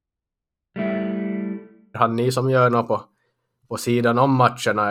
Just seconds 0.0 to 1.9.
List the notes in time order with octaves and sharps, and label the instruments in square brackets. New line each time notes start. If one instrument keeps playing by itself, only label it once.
[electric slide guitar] G3 A3 E4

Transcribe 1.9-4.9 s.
Har ni som gör något på, på sidan om matcherna